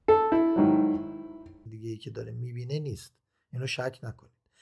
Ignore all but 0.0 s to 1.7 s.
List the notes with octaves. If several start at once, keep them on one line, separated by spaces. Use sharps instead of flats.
A4
E4
G#2 D#3 F#3